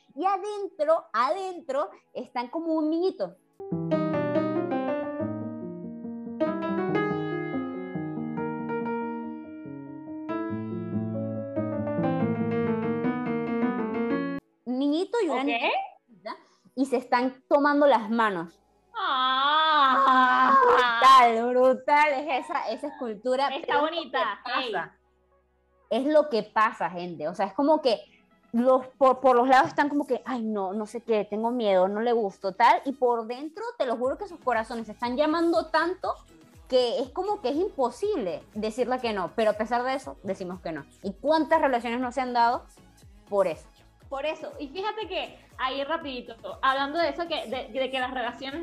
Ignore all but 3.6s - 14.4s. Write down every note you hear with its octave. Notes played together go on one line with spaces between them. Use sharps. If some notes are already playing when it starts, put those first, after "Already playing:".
Already playing: G4
E3
G3 D#4
B2 D4
G3 D#4
C#4 F4
C4
C#4
D4
C#4
D4
A2 D#4
A#3
F3
A#3
A#3
A#3
D#4
G3 E4
E4
G3
F#4
D#3
G#4
D#3
F4
C4
F#3
D#3
A#3
D#3 A#4
A#3
A#4
A#3
A#4
D#4
D#4
D#4
C#3
D#4
D#4
A3 E4
A2
F3
A2
C#4
C#4
A2 D#4
A2 D4
D4
E3
C4
A2 A#3
A#3
E3
A#3
A2
A3
D#3 A#3
D#3 B3
D#3 A#3
A#3 C4
B3
G3
A3
A#3 C4
F3 C#4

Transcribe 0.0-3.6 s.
Y adentro, adentro, están como un niñito,